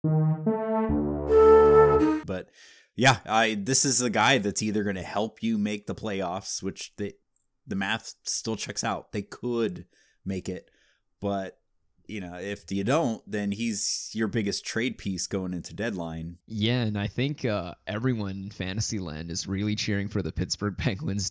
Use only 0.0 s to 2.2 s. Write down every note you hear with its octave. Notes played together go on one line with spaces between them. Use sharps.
D#3
A3
D2
A4
D#4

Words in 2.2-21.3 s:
But yeah, I this is the guy that's either going to help you make the playoffs, which the the math still checks out. They could make it, but you know, if you don't, then he's your biggest trade piece going into deadline. Yeah, and I think uh, everyone in Fantasyland is really cheering for the Pittsburgh Penguins